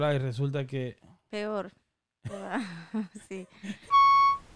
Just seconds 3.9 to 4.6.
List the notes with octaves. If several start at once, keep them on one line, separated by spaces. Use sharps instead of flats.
C#6